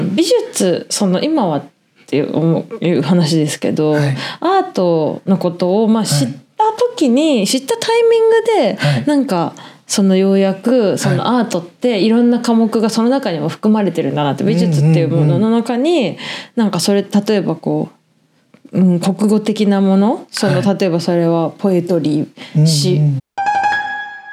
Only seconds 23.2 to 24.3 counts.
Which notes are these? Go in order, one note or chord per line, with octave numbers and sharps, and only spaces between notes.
G5
G#5
G5
G#5
G#6